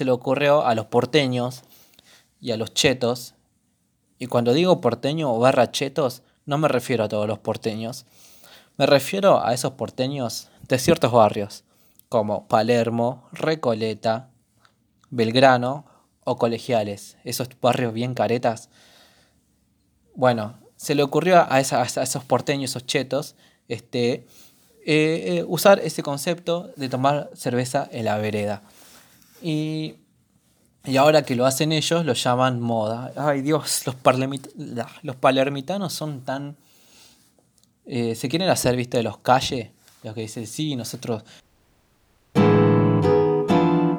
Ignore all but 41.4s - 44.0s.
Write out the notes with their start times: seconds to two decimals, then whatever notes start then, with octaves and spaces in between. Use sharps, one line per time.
42.35 A2 D3 E3 G#3 A#3
43.02 D#3 B3 G#4
43.48 E3 F3 B3 D4 E4 F4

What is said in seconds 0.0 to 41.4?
le ocurrió a los porteños y a los chetos. Y cuando digo porteño o barra chetos, no me refiero a todos los porteños. Me refiero a esos porteños de ciertos barrios, como Palermo, Recoleta, Belgrano o colegiales, esos barrios bien caretas. Bueno, se le ocurrió a, esos porteños, esos chetos, este, eh, eh, usar ese concepto de tomar cerveza en la vereda. Y, y, ahora que lo hacen ellos, lo llaman moda. Ay Dios, los, los palermitanos son tan... Eh, se quieren hacer, viste, de los calles los que dicen, sí, nosotros